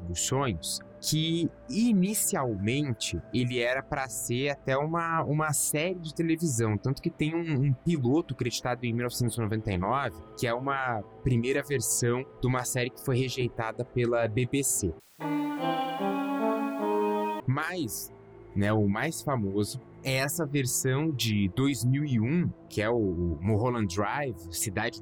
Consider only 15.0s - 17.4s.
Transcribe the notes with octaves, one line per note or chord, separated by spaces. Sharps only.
D#3 D4
E3 C4
G3 C#4
A3
G#3 D#4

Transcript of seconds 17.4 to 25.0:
Mas, né, o mais famoso é essa versão de 2001, que é o Mulholland Drive, Cidade